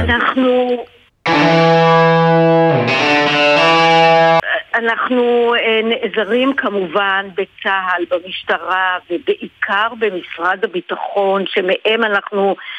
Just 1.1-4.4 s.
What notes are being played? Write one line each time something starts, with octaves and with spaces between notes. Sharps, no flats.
E3
D3
E3
A#2
C3
D3
D3
E3